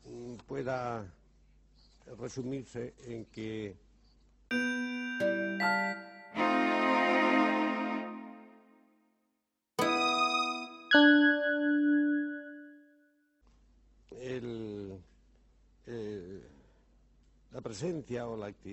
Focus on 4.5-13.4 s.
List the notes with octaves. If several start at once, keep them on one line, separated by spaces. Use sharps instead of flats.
B3 G6 D7 F7
G3 E4
F5 A5 F6 B6
A3 C4 D#4 F4
B3 E4 D#6
D4 F#6 G#6